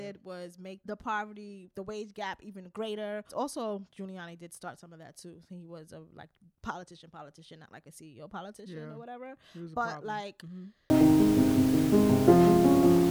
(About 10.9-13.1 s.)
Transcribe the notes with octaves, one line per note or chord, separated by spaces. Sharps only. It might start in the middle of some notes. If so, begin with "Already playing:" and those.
Already playing: C3 D#4
D#3
G#3
C3
C3
D#3
G#3
C3
F3 F4
G#3
C#4
F3